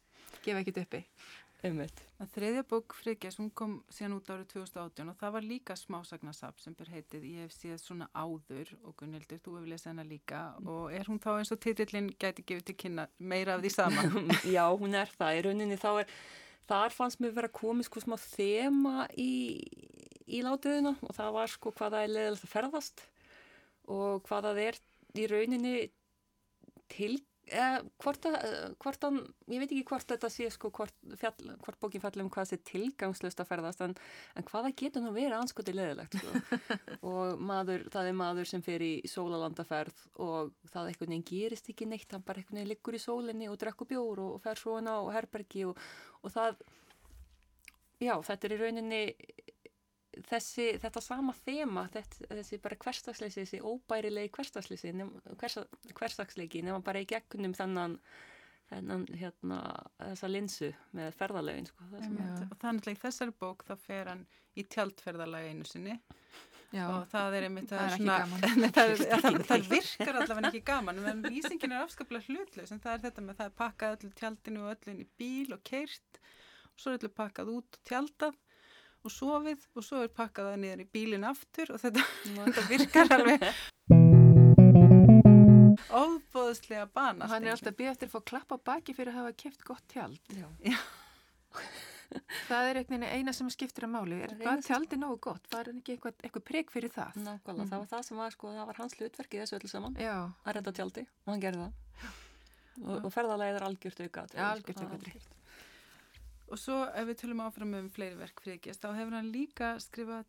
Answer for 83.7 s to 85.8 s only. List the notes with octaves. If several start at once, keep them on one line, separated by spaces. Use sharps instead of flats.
B2 E3
B2
B2
B2 F#3
F3
B2
F#3
B2
A3
B2 G#3
B2